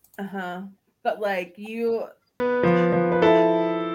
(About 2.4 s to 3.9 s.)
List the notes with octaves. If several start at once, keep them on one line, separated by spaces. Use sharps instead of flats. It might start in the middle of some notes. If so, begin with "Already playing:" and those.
Already playing: B3 B4
F3
F3
B4
E4 A4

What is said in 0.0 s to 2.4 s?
Uh huh. But like you,